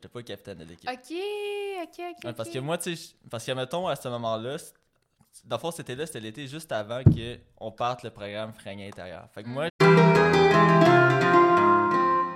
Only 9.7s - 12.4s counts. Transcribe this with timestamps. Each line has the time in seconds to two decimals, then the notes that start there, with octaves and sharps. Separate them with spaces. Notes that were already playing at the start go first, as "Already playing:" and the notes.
9.80 E3 G3 G4
9.97 A#4
10.15 E2 G#4
10.33 G4
10.51 E3 G#3
10.68 G4
10.81 E4
10.85 C3 F4
11.10 G4
11.21 F3 C4
11.33 F4
11.57 G#2
11.91 F3 C4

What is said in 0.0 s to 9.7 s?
J'étais pas capitaine de l'équipe. Ok, ok, ok. parce que moi, tu sais, parce que, mettons, à ce moment-là, dans le fond, c'était là, c'était l'été juste avant qu'on parte le programme Fringant intérieur. Fait que moi, mhm.